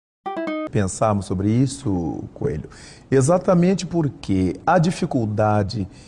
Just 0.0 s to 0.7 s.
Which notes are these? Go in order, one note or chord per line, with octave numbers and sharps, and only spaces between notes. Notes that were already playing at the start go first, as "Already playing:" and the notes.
G4
E4
D#4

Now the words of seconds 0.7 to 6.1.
pensarmos sobre isso, Coelho, exatamente porque a dificuldade